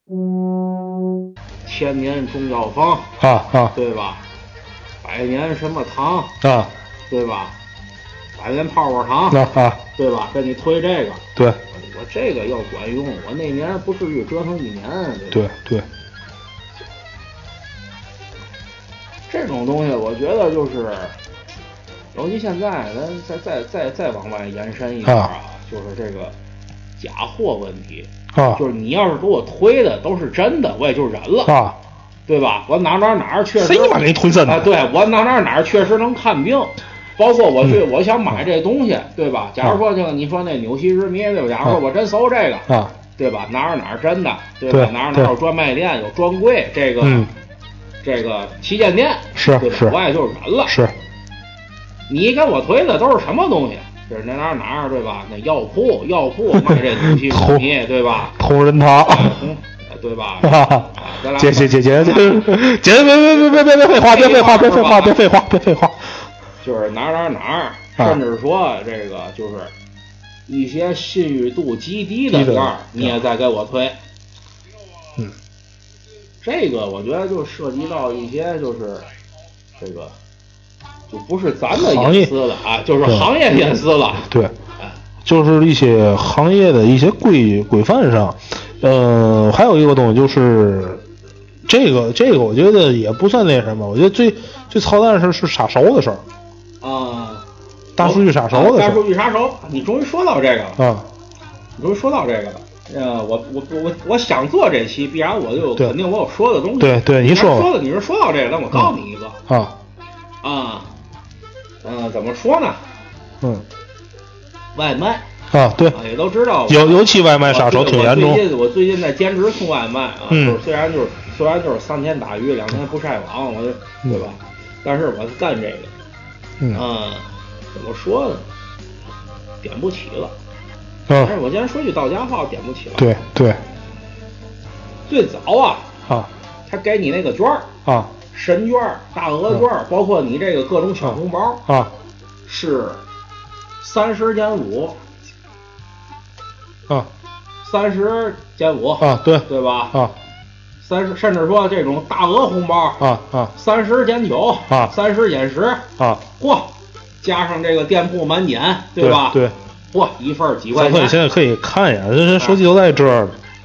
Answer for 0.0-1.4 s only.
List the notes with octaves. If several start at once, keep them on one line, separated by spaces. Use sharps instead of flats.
F#3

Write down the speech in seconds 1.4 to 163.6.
千年中药方，啊啊对吧？百年什么糖，啊对吧？百年泡泡糖，啊啊！对吧？给你推这个，对我这个要管用，我那年不至于折腾一年，对吧？对这种东西，我觉得就是，尤其现在，咱再再再再往外延伸一点啊，就是这个假货问题。啊就是你要是给我推的都是真的，我也就忍了，啊！对吧？我哪哪哪儿确实谁他妈给你推真的啊，对我哪哪哪儿确实能看病，包括我去，我想买这东西，对吧？假如说就你说那纽西之谜，对吧？假如说我真搜这个，啊对吧？哪儿哪儿真的，对吧？对哪儿哪儿有专卖店，有专柜，这个、嗯这个旗舰店，对是是我也就忍了。是你给我推的都是什么东西？就是哪哪儿哪儿，对吧？那药铺，药铺 卖这东西之谜，对吧？同仁堂。嗯，对吧？啊咱俩姐姐姐姐姐姐，别别别别别别废话，别废话，别废话，别废话，别废话。就是哪儿哪儿哪儿，啊甚至说这个就是一些信誉度极低的店儿，你也在给我推。嗯，这个我觉得就涉及到一些就是这个就不是咱的隐私了啊，就是行业隐私了。对，哎就是一些行业的一些规规范上，呃，还有一个东西就是这个这个，我觉得也不算那什么，我觉得最最操蛋的事是杀熟的事儿，啊，大数据杀熟的事啊大数据杀熟，你终于说到这个了，啊，你终于说到这个了。呃，我我我我想做这期，必然我就肯定我有说的东西。对对你你说说的，你是说到这个，那我告诉你一个，啊，啊，嗯、怎么说呢？嗯外卖啊，对，啊，也都知道。尤尤其外卖杀手挺严重我最近我最近在兼职送外卖啊，嗯就是虽然就是虽然就是三天打鱼两天不晒网，我就对吧？但是我干这个，嗯嗯，怎么说呢？点不起了。但是嗯，我既然说句到家话，我点不起了。，对对。最早啊，啊。他给你那个券儿，啊。神券儿、大额券儿，包括你这个各种小红包，啊。是三十减五，啊。三十减五，啊，对。对吧？啊。三十，甚至说这种大额红包，啊啊。三十减九，啊。三十减十，啊，嚯，加上这个店铺满减，对吧？对，嚯，一份儿几块咱可以钱，现在可以看一眼，这这手机都在这儿，